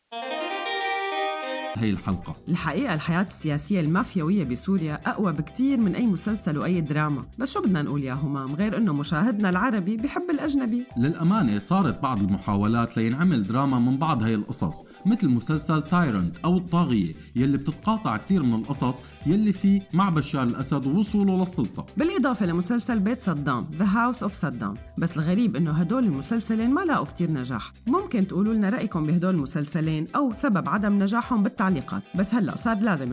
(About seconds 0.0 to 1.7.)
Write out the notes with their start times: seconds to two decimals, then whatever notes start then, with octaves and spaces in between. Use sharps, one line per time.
0.12 A#3
0.22 C4
0.31 D#4
0.41 F4
0.50 G4
0.66 A#4
0.81 G4
1.12 D#4
1.43 C4
1.58 D#4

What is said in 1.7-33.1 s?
هي الحلقة. الحقيقة الحياة السياسية المافيوية بسوريا أقوى بكتير من أي مسلسل وأي دراما. بس شو بدنا نقول يا همام؟ غير أنه مشاهدنا العربي بحب الأجنبي. للأمانة صارت بعض المحاولات لينعمل دراما من بعض هي القصص مثل مسلسل Tyrant أو الطاغية يلي بتتقاطع كثير من القصص يلي فيه مع بشار الأسد ووصوله للسلطة. بالإضافة لمسلسل بيت صدام The House of Saddam. بس الغريب إنه هدول المسلسلين ما لاقوا كتير نجاح. ممكن تقولوا لنا رأيكم بهدول المسلسلين أو سبب عدم نجاحهم بالتعليقات. بس هلأ صار لازم